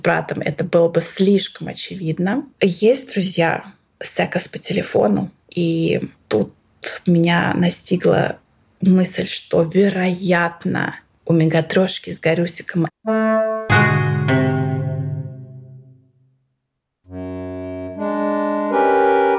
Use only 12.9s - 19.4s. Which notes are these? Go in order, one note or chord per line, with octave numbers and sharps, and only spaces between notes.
A3
G#2 B2 D3 G#3 F#4 G#4
C3
F#2
G#3 D4
C#4 G4 A#4 B4